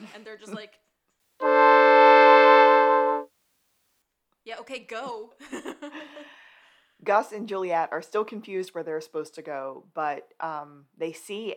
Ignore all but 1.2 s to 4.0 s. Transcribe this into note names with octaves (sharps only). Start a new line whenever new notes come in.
D4 A4 C5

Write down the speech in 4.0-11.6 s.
yeah, okay, go. Gus and Juliet are still confused where they're supposed to go, but um, they see